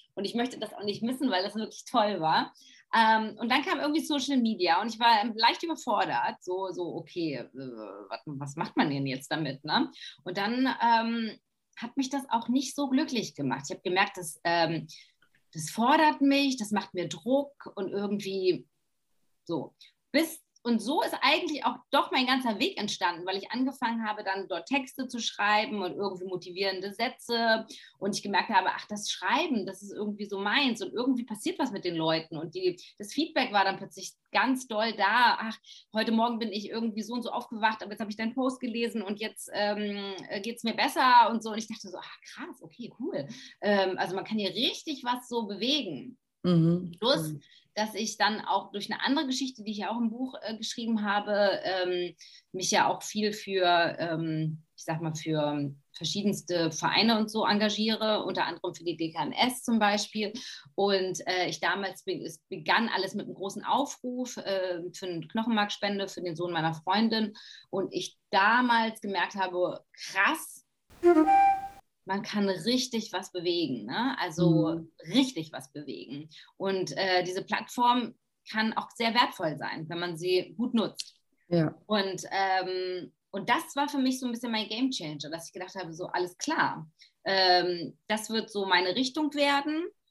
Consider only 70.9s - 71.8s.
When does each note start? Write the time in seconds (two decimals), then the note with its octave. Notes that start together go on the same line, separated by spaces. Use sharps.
71.03 F4
71.15 D#4
71.26 G5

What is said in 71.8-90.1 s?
man kann richtig was bewegen, ne? also mhm. richtig was bewegen. Und äh, diese Plattform kann auch sehr wertvoll sein, wenn man sie gut nutzt. Ja. Und, ähm, und das war für mich so ein bisschen mein Game Changer, dass ich gedacht habe, so alles klar, ähm, das wird so meine Richtung werden.